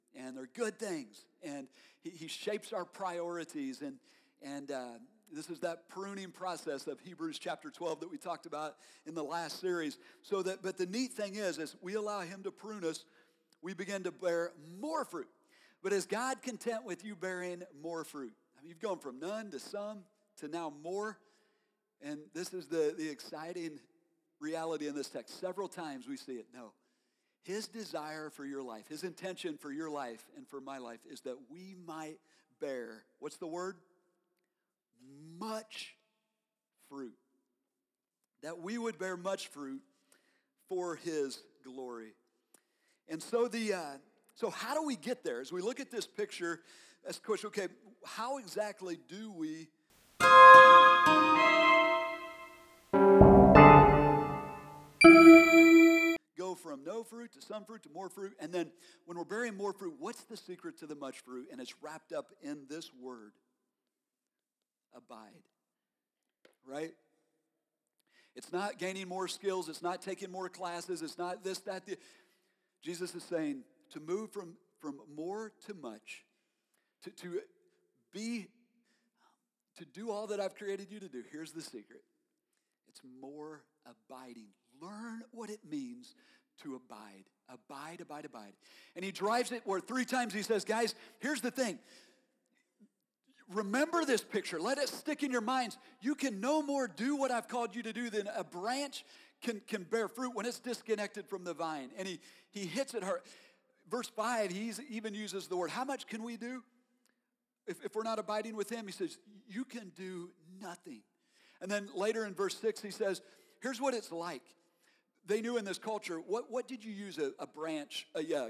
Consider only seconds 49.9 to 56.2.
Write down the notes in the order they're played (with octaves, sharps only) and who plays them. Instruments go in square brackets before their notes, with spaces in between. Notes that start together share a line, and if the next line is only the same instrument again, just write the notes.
[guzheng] C5 F5 [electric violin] D#6 G#6
[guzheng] F4
[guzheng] D#4 [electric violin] D#6
[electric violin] E5 C6
[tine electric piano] G3 C#4
[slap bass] F#1 C2 C3
[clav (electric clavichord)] D3 G#4 [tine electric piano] A5
[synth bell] E4 D7